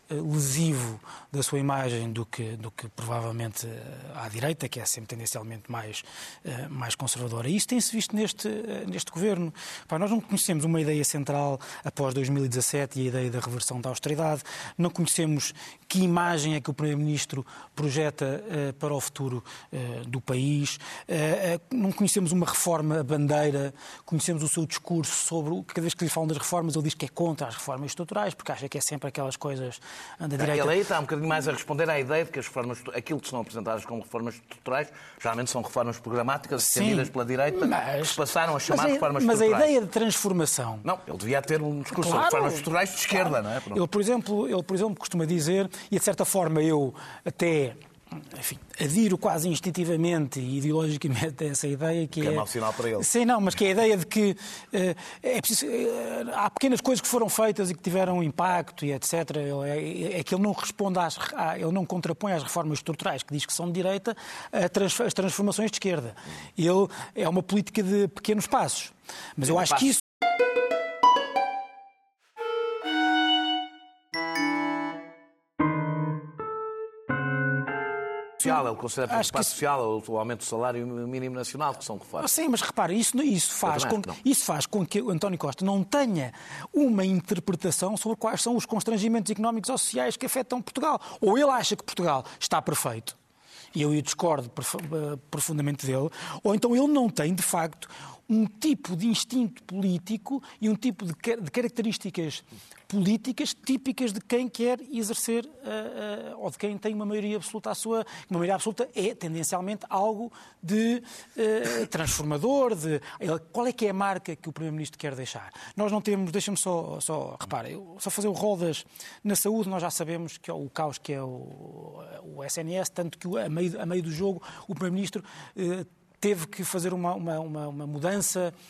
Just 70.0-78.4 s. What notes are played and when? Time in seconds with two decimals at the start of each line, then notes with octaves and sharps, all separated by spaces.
70.22 F5
70.39 B4
70.56 B4
70.71 E5
71.03 B5
71.16 C#5
71.36 G5
72.38 A4 A#4
72.83 D#4 F#5
74.14 E3 E4 B6
74.35 D4 A6 C#7
75.60 D3 D#3 D#4 B4 C6
76.40 A4
77.09 C#3 C4 C5 F#5
77.67 G#4 A4 F5 G5 A5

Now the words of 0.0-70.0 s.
lesivo da sua imagem do que, do que provavelmente eh, à direita, que é sempre tendencialmente mais, eh, mais conservadora. E isso tem-se visto neste, neste governo. nós não conhecemos uma ideia central após 2017 e a ideia da reversão da austeridade. Não conhecemos que imagem é que o Primeiro-Ministro projeta para o futuro do país. não conhecemos uma reforma bandeira. Conhecemos o seu discurso sobre, cada vez que lhe falam das reformas, ele diz que é contra as reformas estruturais, porque acha que é sempre aquelas coisas da direita. Ele aí está um bocadinho mais a responder à ideia de que as reformas, aquilo que são apresentadas como reformas estruturais, geralmente são reformas programáticas defendidas pela direita, mas, que passaram a chamar mas, reformas mas estruturais. Mas a ideia de transformação... Não, ele devia ter um discurso claro, de reformas estruturais de esquerda, claro. não é? Ele, por exemplo, ele, por exemplo, costuma dizer, e de certa forma eu até enfim, adiro quase instintivamente e ideologicamente a essa ideia que, que é... é mau sinal para ele. Sim, não, mas que é a ideia de que uh, é preciso, uh, há pequenas coisas que foram feitas e que tiveram impacto e etc. É, é que ele não responde às... ele não contrapõe às reformas estruturais, que diz que são de direita, as transformações de esquerda. Ele é uma política de pequenos passos. Mas eu acho que isso.